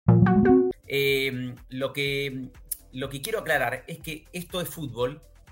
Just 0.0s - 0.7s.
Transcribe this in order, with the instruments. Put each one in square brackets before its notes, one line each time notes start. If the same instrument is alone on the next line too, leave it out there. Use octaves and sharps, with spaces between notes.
[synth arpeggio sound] A#2 [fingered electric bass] F3
[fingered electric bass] F#3 [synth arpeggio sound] F#4
[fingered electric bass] G#3
A#3
[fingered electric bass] C4 [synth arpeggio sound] F#4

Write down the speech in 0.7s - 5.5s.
eh, lo, que, lo que quiero aclarar es que esto es fútbol